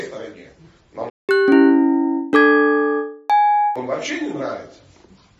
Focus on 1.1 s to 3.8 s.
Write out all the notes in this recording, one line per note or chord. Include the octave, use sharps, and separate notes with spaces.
G4 F#6
C#4 E4
D4 A4 D6 G#6
G#5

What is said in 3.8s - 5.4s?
он вообще не нравится.